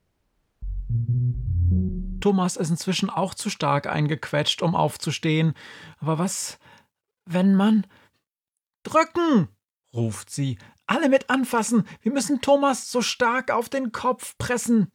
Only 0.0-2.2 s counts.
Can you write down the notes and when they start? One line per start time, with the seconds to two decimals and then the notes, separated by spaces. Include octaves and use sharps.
0.62 F#1
0.90 A#2
1.08 B2
1.34 G#1
1.46 F2
1.71 F#3
1.88 D1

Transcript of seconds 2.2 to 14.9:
Thomas ist inzwischen auch zu stark eingequetscht, um aufzustehen. Aber was, wenn man. Drücken! ruft sie, alle mit anfassen. Wir müssen Thomas so stark auf den Kopf pressen,